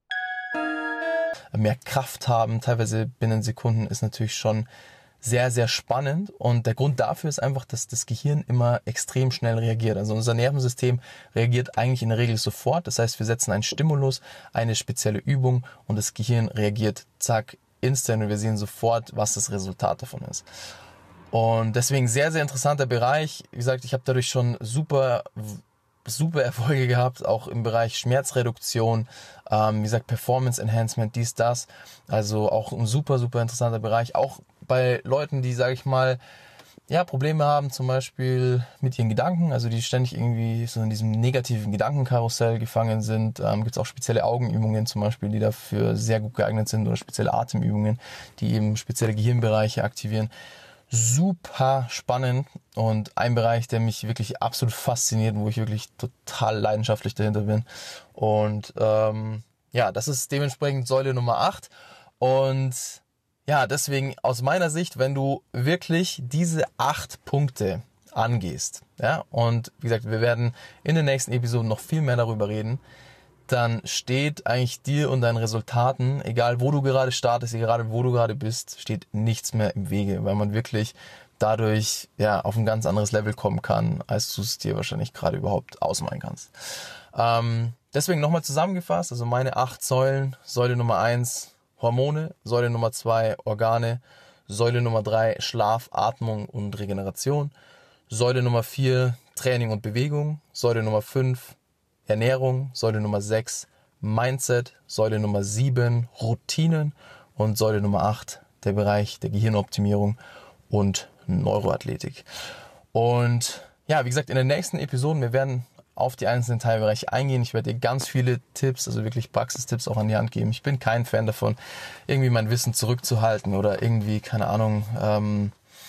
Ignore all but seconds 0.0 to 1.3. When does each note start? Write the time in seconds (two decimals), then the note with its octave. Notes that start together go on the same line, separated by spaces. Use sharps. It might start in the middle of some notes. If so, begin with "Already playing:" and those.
0.11 F#5 G#6
0.55 D#4 A#4 F5
1.01 E4